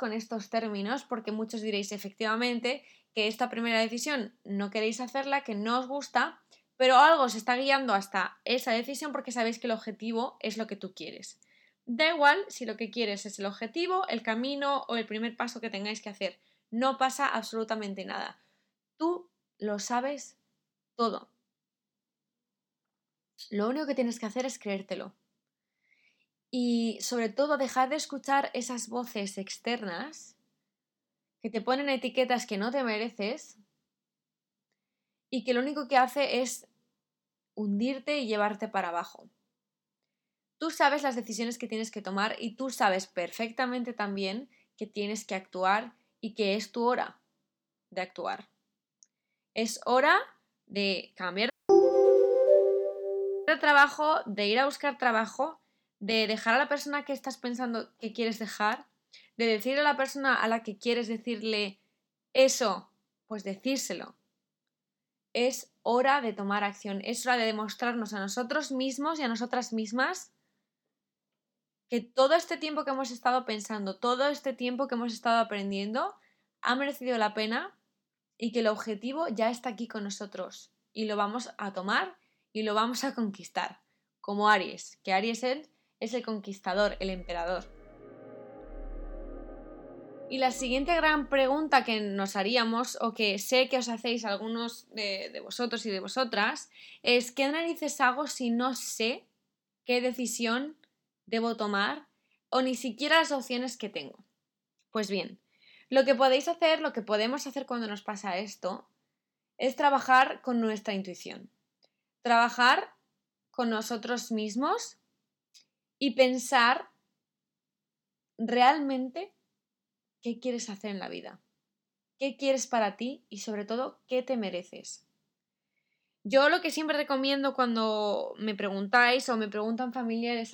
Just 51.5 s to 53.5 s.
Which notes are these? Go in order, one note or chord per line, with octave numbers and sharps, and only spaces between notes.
F4 G4
C5
C5
B4
B4
C5
D5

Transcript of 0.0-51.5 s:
con estos términos porque muchos diréis efectivamente que esta primera decisión no queréis hacerla, que no os gusta, pero algo os está guiando hasta esa decisión porque sabéis que el objetivo es lo que tú quieres. Da igual si lo que quieres es el objetivo, el camino o el primer paso que tengáis que hacer. No pasa absolutamente nada. Tú lo sabes todo. Lo único que tienes que hacer es creértelo. Y sobre todo dejar de escuchar esas voces externas que te ponen etiquetas que no te mereces y que lo único que hace es hundirte y llevarte para abajo. Tú sabes las decisiones que tienes que tomar y tú sabes perfectamente también que tienes que actuar y que es tu hora de actuar. Es hora de cambiar